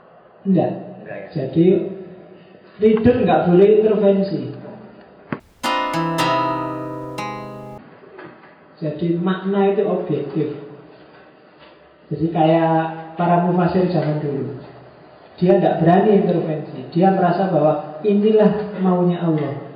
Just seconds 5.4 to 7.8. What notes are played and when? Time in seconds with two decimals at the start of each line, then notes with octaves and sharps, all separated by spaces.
5.63 C4 D4 F4 B4 D#5 A#5
5.93 E3
6.18 C3 B3 D#4 E5 A#5 B5
7.18 G#3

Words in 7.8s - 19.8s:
Jadi makna itu objektif. Jadi kayak para mufasir zaman dulu Dia tidak berani intervensi Dia merasa bahwa inilah maunya Allah